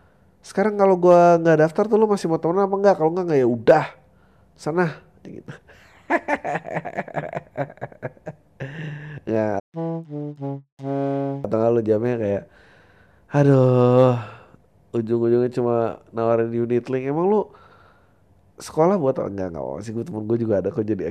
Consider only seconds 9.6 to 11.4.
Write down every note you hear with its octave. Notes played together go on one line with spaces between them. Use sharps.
E3
D3
C#3
C#3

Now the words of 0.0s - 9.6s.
sekarang kalau gue nggak daftar tuh lu masih mau temen apa enggak kalau enggak nggak ya udah. Sana. Gitu ya